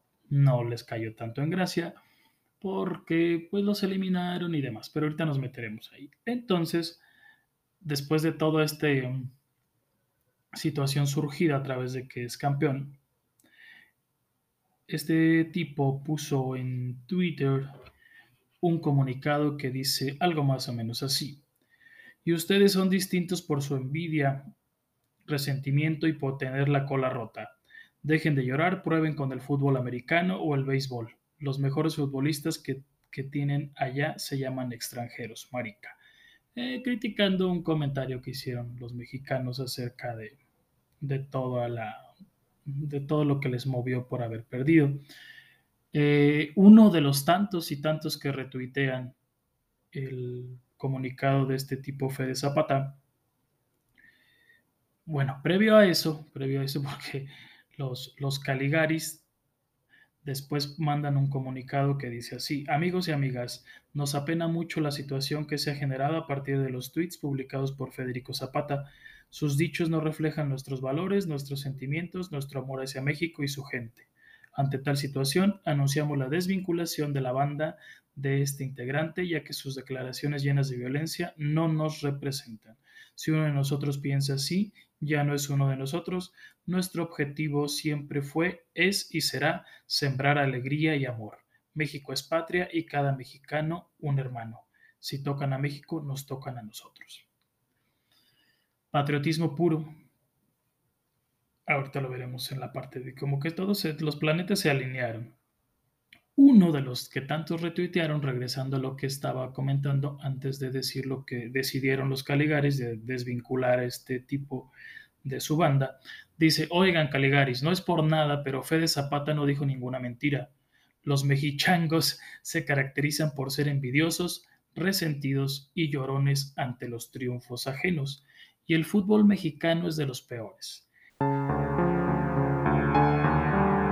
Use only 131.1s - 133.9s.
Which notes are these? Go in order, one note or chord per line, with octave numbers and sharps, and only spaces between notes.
C#3 A5
D2
F3
D2
C#3
D2
D3 G#5
D#2
G3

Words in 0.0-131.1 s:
no les cayó tanto en gracia porque pues los eliminaron y demás, pero ahorita nos meteremos ahí. Entonces, después de toda esta um, situación surgida a través de que es campeón, este tipo puso en Twitter un comunicado que dice algo más o menos así. Y ustedes son distintos por su envidia, resentimiento y por tener la cola rota. Dejen de llorar, prueben con el fútbol americano o el béisbol. Los mejores futbolistas que, tienen allá se llaman extranjeros, marica. Eh, criticando un comentario que hicieron los mexicanos acerca de, de toda la de todo lo que les movió por haber perdido. Eh, uno de los tantos y tantos que retuitean el comunicado de este tipo Fede Zapata. Bueno, previo a eso, previo a eso, porque los, los Caligaris Después mandan un comunicado que dice así, amigos y amigas, nos apena mucho la situación que se ha generado a partir de los tweets publicados por Federico Zapata. Sus dichos no reflejan nuestros valores, nuestros sentimientos, nuestro amor hacia México y su gente. Ante tal situación, anunciamos la desvinculación de la banda de este integrante, ya que sus declaraciones llenas de violencia no nos representan. Si uno de nosotros piensa así, ya no es uno de nosotros. Nuestro objetivo siempre fue, es y será sembrar alegría y amor. México es patria y cada mexicano un hermano. Si tocan a México, nos tocan a nosotros. Patriotismo puro. Ahorita lo veremos en la parte de como que todos los planetas se alinearon. Uno de los que tantos retuitearon, regresando a lo que estaba comentando antes de decir lo que decidieron los Caligaris de desvincular este tipo de su banda, dice, oigan Caligaris, no es por nada, pero Fede Zapata no dijo ninguna mentira. Los mexichangos se caracterizan por ser envidiosos, resentidos y llorones ante los triunfos ajenos, y el fútbol mexicano es de los peores.